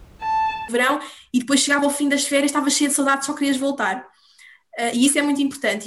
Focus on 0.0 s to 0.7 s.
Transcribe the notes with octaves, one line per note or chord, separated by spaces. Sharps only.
A5